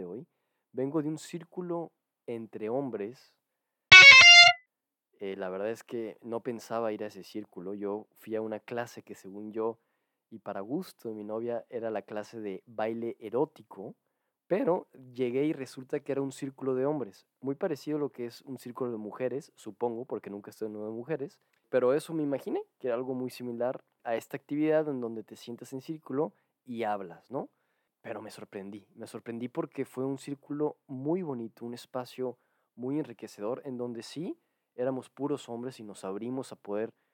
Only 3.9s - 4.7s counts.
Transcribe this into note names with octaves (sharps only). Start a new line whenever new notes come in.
F#4
C#5
C5
F5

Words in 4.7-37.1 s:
Eh, la verdad es que no pensaba ir a ese círculo. Yo fui a una clase que según yo y para gusto de mi novia era la clase de baile erótico, pero llegué y resulta que era un círculo de hombres, muy parecido a lo que es un círculo de mujeres, supongo, porque nunca estoy en uno de mujeres, pero eso me imaginé, que era algo muy similar a esta actividad en donde te sientas en círculo y hablas, ¿no? Pero me sorprendí, me sorprendí porque fue un círculo muy bonito, un espacio muy enriquecedor en donde sí éramos puros hombres y nos abrimos a poder